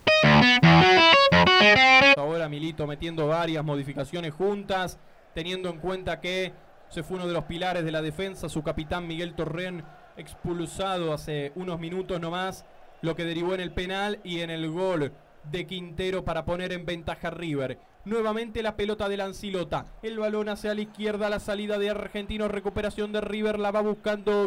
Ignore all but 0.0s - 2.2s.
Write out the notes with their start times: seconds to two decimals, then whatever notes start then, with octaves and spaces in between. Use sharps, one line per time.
0.08 D#5
0.24 D2
0.42 B3
0.64 E2
0.81 F#3
0.97 E4
1.14 C#5
1.32 F2
1.47 F#4
1.61 G#3
1.76 C4
2.01 C#4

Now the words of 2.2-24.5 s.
Ahora Milito metiendo varias modificaciones juntas. Teniendo en cuenta que se fue uno de los pilares de la defensa. Su capitán Miguel Torren expulsado hace unos minutos nomás. Lo que derivó en el penal y en el gol de Quintero para poner en ventaja a River. Nuevamente la pelota de Lancilota. El balón hacia la izquierda, la salida de Argentinos, recuperación de River, la va buscando